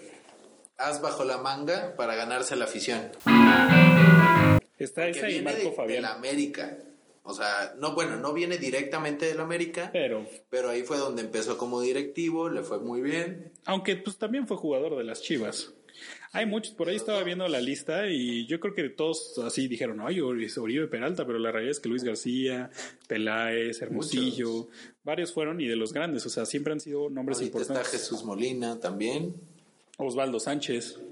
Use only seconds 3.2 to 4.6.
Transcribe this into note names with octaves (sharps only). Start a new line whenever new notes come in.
A#3 C#4 E4 F4 G#4
C4 A#4 F#5 G#5
E3 F#3 B3 A#4 C5 D5
E3 F#3 G#3 G4 B4
E4 F4
F2 G#2 D#3 C4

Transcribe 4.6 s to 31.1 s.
Está esa y viene Marco de, Fabián. de la América. O sea, no, bueno, no viene directamente del América, Pero, pero ahí fue donde empezó como directivo, le fue muy bien. aunque pues también fue jugador de las Chivas. Hay muchos, por ahí estaba viendo la lista y yo creo que todos así dijeron, ay, Ori- Oribe Peralta, pero la realidad es que Luis García, Peláez, Hermosillo, varios fueron y de los grandes, o sea, siempre han sido nombres Ahorita está importantes. Jesús Molina también, Osvaldo Sánchez.